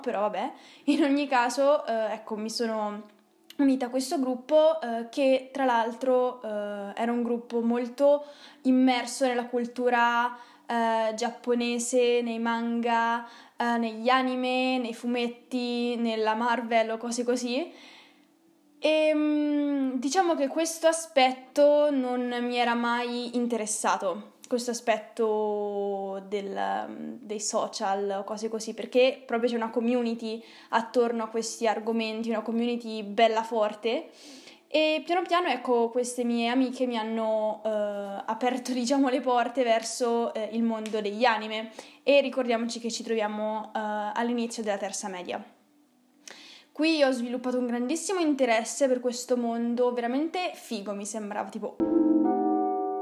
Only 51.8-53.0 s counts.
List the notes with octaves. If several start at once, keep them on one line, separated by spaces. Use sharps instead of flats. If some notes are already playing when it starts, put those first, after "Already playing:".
Already playing: A3 C4 D#4 E4 A4 C5
D#4 G4 C5 F#5